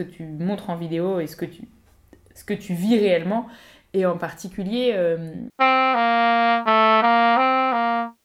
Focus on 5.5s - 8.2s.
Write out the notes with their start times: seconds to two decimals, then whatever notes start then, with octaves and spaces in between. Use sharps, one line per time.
5.60 C4
5.95 A#3
6.66 A3
7.02 A#3
7.37 C4
7.72 A#3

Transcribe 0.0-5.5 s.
tu montres en vidéo et ce que tu, ce que tu vis réellement. Et en particulier, euh,